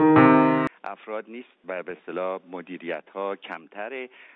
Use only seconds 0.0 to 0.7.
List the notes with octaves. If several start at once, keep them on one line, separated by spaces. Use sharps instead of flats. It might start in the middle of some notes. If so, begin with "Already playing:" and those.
Already playing: D#3
C3